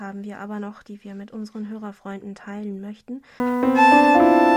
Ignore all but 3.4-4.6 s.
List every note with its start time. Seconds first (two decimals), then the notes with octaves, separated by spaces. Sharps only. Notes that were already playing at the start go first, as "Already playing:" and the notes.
Already playing: B3
3.63 C4
3.77 A5
3.92 D4
4.15 F4
4.20 E4 A5